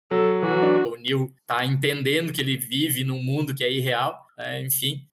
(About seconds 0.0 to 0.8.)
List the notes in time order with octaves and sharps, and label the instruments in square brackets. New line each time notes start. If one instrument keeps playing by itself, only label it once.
[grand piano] F#3 [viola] A4
[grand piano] E3 [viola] F#4
[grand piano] F#3
D4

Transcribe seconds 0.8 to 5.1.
o Neo tá entendendo que ele vive num mundo que é irreal. É, enfim,